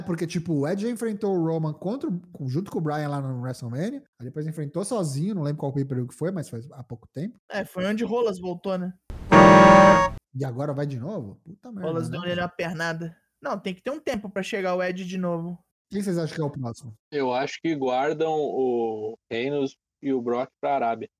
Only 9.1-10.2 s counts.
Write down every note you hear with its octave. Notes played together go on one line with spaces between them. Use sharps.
A2 D#3 F3 G3 C#5 A#5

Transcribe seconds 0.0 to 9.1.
Porque, tipo, o Ed já enfrentou o Roman contra, junto com o Brian lá no WrestleMania. Aí depois enfrentou sozinho, não lembro qual pay-per-view que foi, mas faz há pouco tempo. É, foi onde Rolas voltou, né?